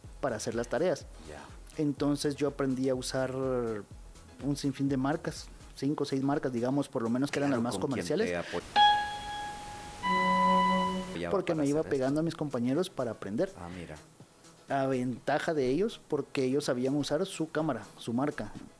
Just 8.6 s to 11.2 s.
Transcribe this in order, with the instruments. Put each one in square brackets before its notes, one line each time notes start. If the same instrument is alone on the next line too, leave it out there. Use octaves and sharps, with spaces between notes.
[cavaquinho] G#5
[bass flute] F#3 [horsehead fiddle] B5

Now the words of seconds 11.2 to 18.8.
porque me iba pegando a mis compañeros para aprender. Ah, mira. A ventaja de ellos, porque ellos sabían usar su cámara, su marca.